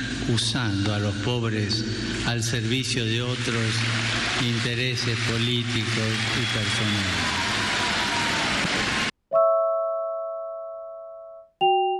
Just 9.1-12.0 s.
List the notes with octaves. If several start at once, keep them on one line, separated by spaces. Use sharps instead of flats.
C#5 E5 C#6 E6
F#4 G5 F7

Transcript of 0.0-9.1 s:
usando a los pobres al servicio de otros intereses políticos y personales.